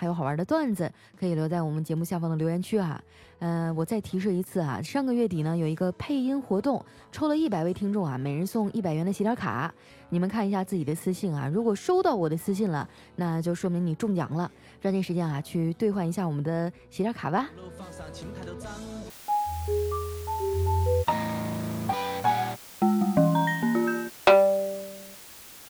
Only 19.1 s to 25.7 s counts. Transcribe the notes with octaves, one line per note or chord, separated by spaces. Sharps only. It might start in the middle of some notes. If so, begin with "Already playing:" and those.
G#5
E2
G#4
D6
A5
G4
F2
A5
B4
E2 A2 D#5 A#5
F#2 B4 G5
A#2 G3 F#5 G#5
G#3
G3
E3
A#5
A#6
A#3
F4
G6
G3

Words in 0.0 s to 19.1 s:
还有好玩的段子，可以留在我们节目下方的留言区啊。呃，我再提示一次啊，上个月底呢有一个配音活动，抽了一百位听众啊，每人送一百元的喜点卡。你们看一下自己的私信啊，如果收到我的私信了，那就说明你中奖了。抓紧时间啊，去兑换一下我们的喜点卡吧。